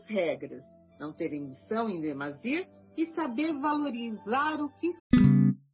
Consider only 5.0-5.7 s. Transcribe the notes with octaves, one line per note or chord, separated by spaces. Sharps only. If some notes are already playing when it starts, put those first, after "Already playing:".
C#3 F3 G3 B3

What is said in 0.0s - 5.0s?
regras, não ter ambição em demasia e saber valorizar o que